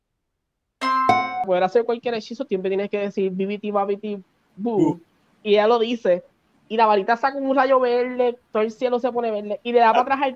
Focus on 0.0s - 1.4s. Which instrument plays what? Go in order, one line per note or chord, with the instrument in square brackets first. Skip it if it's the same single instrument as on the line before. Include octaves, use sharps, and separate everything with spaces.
[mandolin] C4 C6
[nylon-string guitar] F#5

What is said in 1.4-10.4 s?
poder hacer cualquier hechizo siempre tienes que decir bibiti babiti boo, y ella lo dice, y la varita saca un rayo verde, todo el cielo se pone verde y le da para atrás el